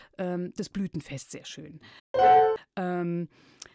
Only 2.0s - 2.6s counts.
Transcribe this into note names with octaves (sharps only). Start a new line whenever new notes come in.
A4 C5 F#5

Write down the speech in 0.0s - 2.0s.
ähm, das Blütenfest sehr schön.